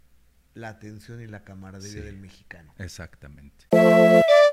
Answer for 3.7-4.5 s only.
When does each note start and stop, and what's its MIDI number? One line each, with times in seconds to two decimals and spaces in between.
3.73 4.21 53
3.73 4.21 57
3.73 4.41 76
4.28 4.46 74
4.28 4.45 86